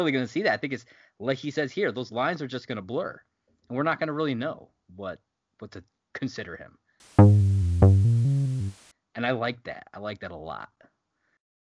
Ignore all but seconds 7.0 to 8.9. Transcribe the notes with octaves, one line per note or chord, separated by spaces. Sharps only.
G#2
G2
F2
G2
A#2
C#3
C3
G2